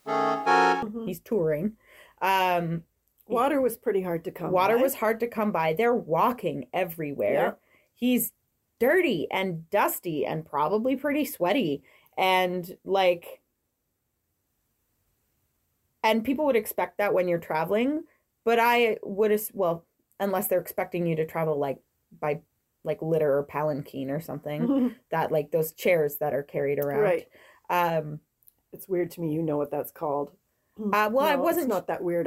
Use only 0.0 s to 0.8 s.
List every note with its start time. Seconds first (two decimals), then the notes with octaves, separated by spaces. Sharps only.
0.07 D#3 A3 C#4 G#4 A4
0.46 F3 C#4 F#4 A4 A#4 G#5